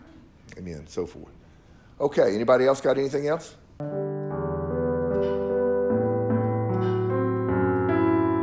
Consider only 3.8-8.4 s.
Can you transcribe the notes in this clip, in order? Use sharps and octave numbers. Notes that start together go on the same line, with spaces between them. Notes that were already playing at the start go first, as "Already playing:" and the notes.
Already playing: D3
G3
E2
B3
G3
B3
A2
A2
F#3
C4
F#2
E4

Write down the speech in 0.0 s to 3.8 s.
Amen. So forth. Okay, anybody else got anything else